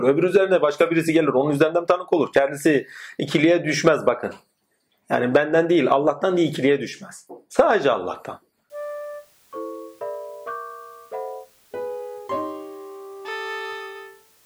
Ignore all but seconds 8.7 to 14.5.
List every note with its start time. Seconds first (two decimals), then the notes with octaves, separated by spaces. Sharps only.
8.71 D5
9.53 E4 A4 C5 C#6
10.01 G#4 A#4 D5 E5 B5
10.46 A#4 E5 C#6 D6 F#6 G6
11.11 A4 C5 D#5 E5 F#5 B5
11.74 G#4 B4
12.29 D#4 G4 C#5 C6
13.25 A4 D#6